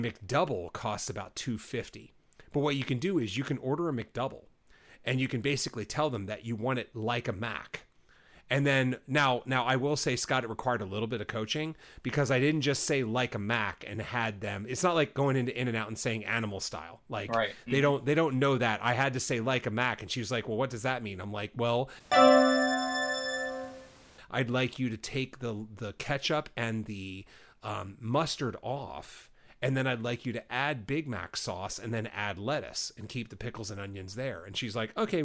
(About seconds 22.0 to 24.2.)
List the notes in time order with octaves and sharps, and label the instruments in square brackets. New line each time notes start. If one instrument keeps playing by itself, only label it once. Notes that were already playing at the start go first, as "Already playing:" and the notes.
[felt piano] C4 F#5 [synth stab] D5 E5 [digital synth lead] A6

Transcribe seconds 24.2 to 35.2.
I'd like you to take the the ketchup and the um, mustard off." And then I'd like you to add Big Mac sauce and then add lettuce and keep the pickles and onions there. And she's like, okay,